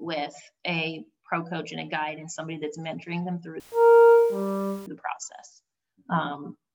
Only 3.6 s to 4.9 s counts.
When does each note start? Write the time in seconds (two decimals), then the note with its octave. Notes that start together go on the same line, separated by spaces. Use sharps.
3.75 A#4
4.32 G3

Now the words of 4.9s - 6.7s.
the process um,